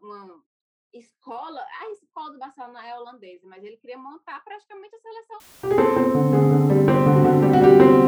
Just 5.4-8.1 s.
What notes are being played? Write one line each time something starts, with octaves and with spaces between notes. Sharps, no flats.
G4
G#4
C4 A4
C4
D3
D3 G#4
D3
G3
C4 G4
D3
F#4
D3
G3 G4
F#4
G3 G4
C4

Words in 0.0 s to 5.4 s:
uma escola, a escola do Barcelona é holandesa, mas ele queria montar praticamente a seleção